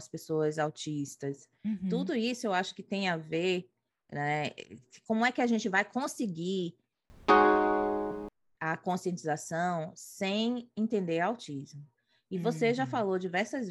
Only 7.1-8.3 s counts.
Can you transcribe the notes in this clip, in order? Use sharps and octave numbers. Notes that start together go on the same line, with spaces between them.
G#3 D#4 F#4 G#4 C#5 F#5